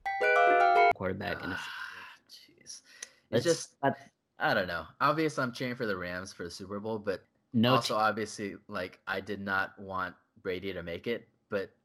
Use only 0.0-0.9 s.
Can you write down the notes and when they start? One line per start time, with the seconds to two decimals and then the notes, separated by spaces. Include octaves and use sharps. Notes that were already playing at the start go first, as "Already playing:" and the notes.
0.06 G5 B6
0.21 G#4 B4 D#5 F#6 D7
0.36 F5 D6 E6
0.47 D#4 F#4
0.60 F5 G5 F6
0.75 G#4 A#4 F5 B5 C7 C#7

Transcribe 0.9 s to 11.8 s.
quarterback in a Super Bowl. Ah, jeez, it's just I don't know. Obviously, I'm cheering for the Rams for the Super Bowl, but no also t- obviously, like I did not want Brady to make it, but